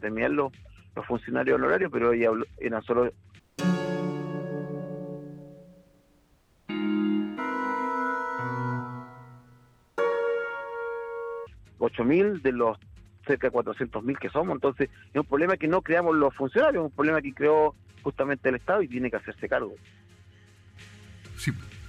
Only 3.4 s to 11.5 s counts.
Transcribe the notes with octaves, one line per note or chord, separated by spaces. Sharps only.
D3 F3 F#3 C#5
G#3 D#4 F4
C4 A#4 B4 E5
B2
A#4 C#5